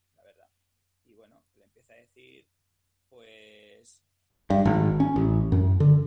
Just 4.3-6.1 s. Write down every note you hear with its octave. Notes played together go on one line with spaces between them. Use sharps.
G2
G#1
C#4
A1
F#2
D3